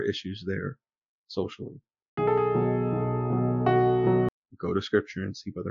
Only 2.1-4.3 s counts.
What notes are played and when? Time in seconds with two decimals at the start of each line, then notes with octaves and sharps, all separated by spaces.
2.17 B1 G#4
2.27 A4
2.37 G#4
2.55 B2 F#3
2.92 B1
3.30 B2 F#3
3.66 B1 F#4
4.04 B2 F#3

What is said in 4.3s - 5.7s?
go to scripture and see whether